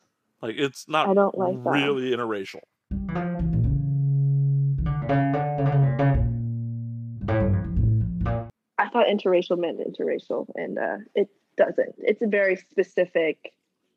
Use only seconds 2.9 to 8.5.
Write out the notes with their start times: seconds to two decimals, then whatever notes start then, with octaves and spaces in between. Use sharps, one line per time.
2.91 G3
3.08 E3
3.15 F3
3.39 E3
3.53 A#2
3.64 C#3
4.78 E3
4.86 D3
5.02 A#2
5.09 C#3
5.33 D3
5.58 C#3
5.66 D3
5.72 C#3
5.82 A#2
5.99 C#3
6.14 A#2
7.21 G2
7.28 A2
7.40 G2
7.53 F2
7.64 F2
7.76 A2
8.00 F2
8.21 A2
8.25 A#2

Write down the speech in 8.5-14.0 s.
I thought interracial meant interracial, and uh, it doesn't. It's a very specific,